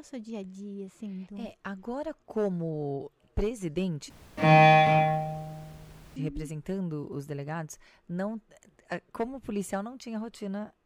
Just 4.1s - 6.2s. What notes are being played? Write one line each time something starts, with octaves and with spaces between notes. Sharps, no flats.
D#3